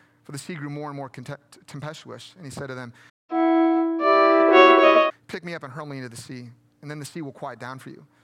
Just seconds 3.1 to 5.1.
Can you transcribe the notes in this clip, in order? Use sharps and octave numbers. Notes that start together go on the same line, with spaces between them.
E4 F#5
E4 G4 D5 E5
F#4 C#5
C#5 D#5